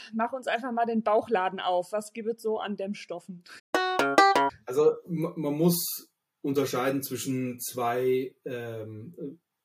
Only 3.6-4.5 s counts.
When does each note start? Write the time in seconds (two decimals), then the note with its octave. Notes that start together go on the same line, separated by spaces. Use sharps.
3.74 F#4
3.99 C#3
4.18 G4
4.35 C#3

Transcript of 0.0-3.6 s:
Mach uns einfach mal den Bauchladen auf. Was gibt es so an Dämmstoffen?